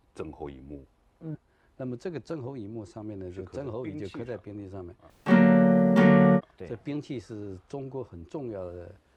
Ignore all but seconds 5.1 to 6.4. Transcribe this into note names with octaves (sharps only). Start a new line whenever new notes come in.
D3 F#3 A#3
D3 F#3 A#3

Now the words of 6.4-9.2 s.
对。这兵器是中国很重要的。